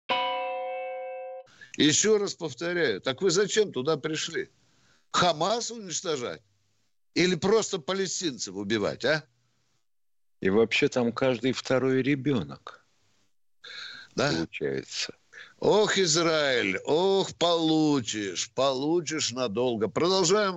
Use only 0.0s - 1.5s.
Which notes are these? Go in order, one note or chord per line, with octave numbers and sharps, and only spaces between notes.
C5 F#5 B5